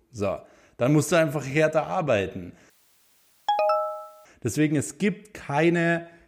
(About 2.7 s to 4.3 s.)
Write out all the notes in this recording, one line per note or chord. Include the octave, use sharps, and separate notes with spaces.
G#5
D#5
E6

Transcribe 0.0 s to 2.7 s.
So dann musst du einfach härter arbeiten.